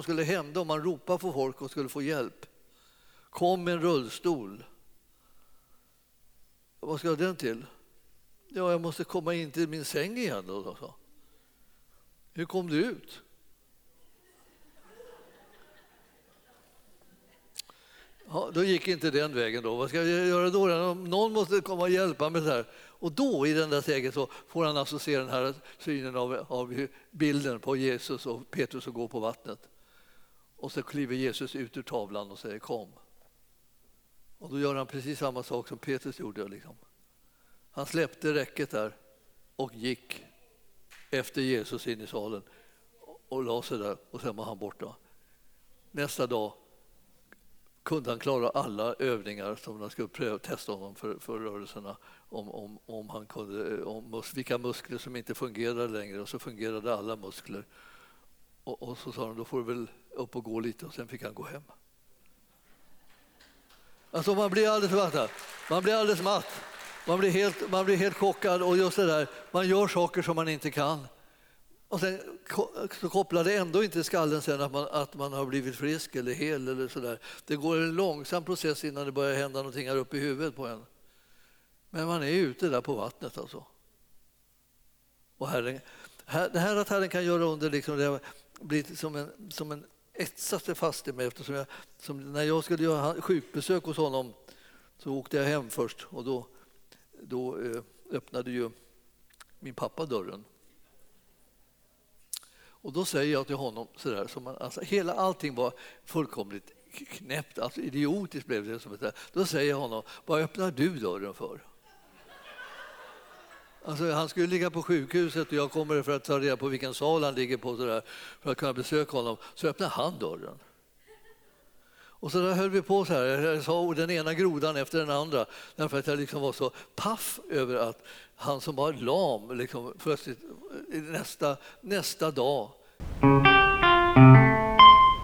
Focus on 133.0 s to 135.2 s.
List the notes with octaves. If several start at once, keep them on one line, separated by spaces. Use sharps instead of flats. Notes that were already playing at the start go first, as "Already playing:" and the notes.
C#3
G4
F4
C3
A3
C6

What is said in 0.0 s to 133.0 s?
skulle hända om man ropade på folk och skulle få hjälp. Kom med en rullstol. Vad ska den till? Ja, jag måste komma in till min säng igen. Då, då. Hur kom du ut? Ja, då gick inte den vägen. då. Vad ska jag göra då? Någon måste komma och hjälpa mig. Där. Och då i den där sägen så får han alltså se den här synen av, av bilden på Jesus och Petrus som går på vattnet. Och så kliver Jesus ut ur tavlan och säger kom. Och då gör han precis samma sak som Petrus gjorde. Liksom. Han släppte räcket där och gick efter Jesus in i salen och la sig där och sen var han borta. Nästa dag kunde han klara alla övningar som de skulle pröva, testa honom för, för rörelserna om, om, om, han kunde, om vilka muskler som inte fungerade längre och så fungerade alla muskler. Och, och så sa de, då får du väl upp och gå lite och sen fick han gå hem. Alltså man blir alldeles matt. Man blir alldeles matt. Man blir helt, man blir helt chockad och just det där, man gör saker som man inte kan. Och sen så kopplar det ändå inte skallen sen att man, att man har blivit frisk eller hel eller sådär. Det går en långsam process innan det börjar hända någonting här uppe i huvudet på en. Men man är ute där på vattnet alltså. Och herren, det här att Herren kan göra under, liksom, det har blivit som en, som en etsat sig fast i mig. Eftersom jag, som när jag skulle göra sjukbesök hos honom så åkte jag hem först och då då eh, öppnade ju min pappa dörren. Och då säger jag till honom sådär, som man, alltså, hela allting var fullkomligt knäppt, alltså idiotiskt blev det. Som ett, då säger jag honom, vad öppnar du dörren för? Alltså, han skulle ligga på sjukhuset och jag kommer för att ta reda på vilken sal han ligger på sådär, för att kunna besöka honom. Så öppnar han dörren. Och så där höll vi på så här. Jag sa den ena grodan efter den andra därför att jag liksom var så paff över att han som var lam liksom, plötsligt eh, nästa, nästa dag